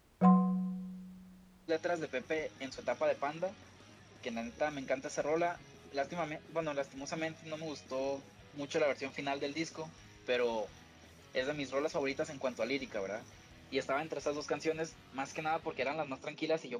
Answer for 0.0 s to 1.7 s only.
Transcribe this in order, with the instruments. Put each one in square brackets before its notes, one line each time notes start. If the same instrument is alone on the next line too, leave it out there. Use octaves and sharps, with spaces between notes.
[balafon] F#3 B4 F#5 C6